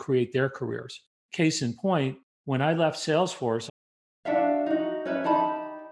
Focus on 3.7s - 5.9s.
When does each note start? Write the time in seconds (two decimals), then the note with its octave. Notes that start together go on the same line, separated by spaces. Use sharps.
4.25 D4 F#4 E5 F5
4.66 D#4 F#4
5.05 C#4 B4 E5
5.24 D#4 G4 A5 B5